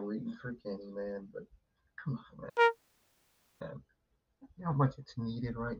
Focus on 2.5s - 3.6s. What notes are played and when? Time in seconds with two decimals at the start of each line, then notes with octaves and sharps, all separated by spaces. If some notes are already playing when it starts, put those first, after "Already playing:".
2.59 A#4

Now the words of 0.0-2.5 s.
waiting for Kenny, man, but come on,